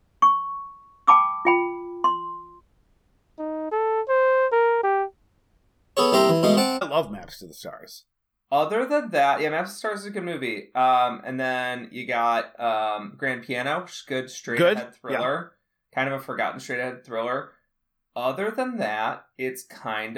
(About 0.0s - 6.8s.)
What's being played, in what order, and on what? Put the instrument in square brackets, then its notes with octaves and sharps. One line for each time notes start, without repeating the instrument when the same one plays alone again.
[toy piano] C#6
G5 A5 B5 D6 E6
F4 G5 B5
C6
[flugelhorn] D#4
A4
C5
A#4
G4
[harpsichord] B3 G#4 A4 C#5
C2 A#3 G4 E5 A#5 C6
E3
B2 G#3 A3 F5
C4 F#5 A5 D6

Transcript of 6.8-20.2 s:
love Maps to the Stars. other than that, yeah, Maps to the Stars is a good movie. Um and then you got um Grand Piano, which is good straight Good, ahead thriller. Kind of a forgotten straight ahead thriller. Other than that, it's kind